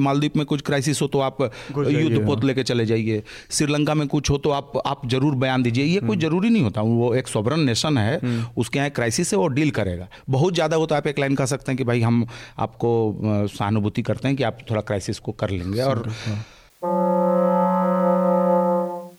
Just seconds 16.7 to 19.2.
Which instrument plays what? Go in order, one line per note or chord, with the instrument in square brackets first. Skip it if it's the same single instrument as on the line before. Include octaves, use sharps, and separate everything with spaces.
[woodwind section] F3 F#3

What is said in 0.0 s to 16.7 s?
मालदीप में कुछ क्राइसिस हो तो आप युद्ध पोत लेके चले जाइए। श्रीलंका में कुछ हो तो आप आप ज़रूर बयान दीजिए। ये कोई ज़रूरी नहीं होता। वो एक सॉबरन नेशन है उसके यहाँ क्राइसिस है वो डील करेगा। बहुत ज़्यादा हो तो आप एक लाइन कह सकते हैं कि भाई हम आपको सहानुभूति करते हैं कि आप थोड़ा क्राइसिस को कर लेंगे और